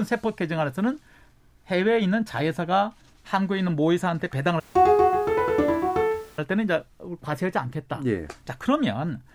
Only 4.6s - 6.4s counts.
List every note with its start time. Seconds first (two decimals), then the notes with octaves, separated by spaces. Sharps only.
4.75 F#4
4.85 G#4
4.99 F#4
5.13 G#4
5.27 A4
5.37 B4
5.48 A4
5.58 D4
5.68 E4
5.82 F#4
5.96 A4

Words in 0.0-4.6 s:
세법 개정 안에서는 해외에 있는 자회사가 한국에 있는 모의사한테 배당을